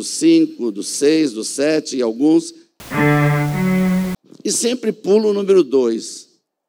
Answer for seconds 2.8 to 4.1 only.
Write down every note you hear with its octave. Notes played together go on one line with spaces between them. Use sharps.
D3
F#3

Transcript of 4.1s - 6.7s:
e sempre pulo o número 2.